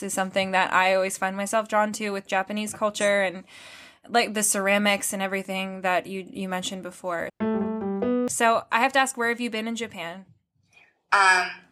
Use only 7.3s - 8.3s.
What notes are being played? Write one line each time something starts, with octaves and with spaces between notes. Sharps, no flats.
A3
G3
A3
G3
B3